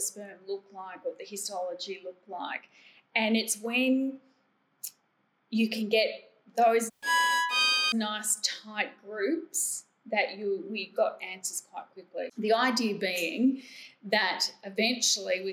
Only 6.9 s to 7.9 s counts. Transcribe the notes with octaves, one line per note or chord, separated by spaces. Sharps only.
B5 G#6
D#6 G6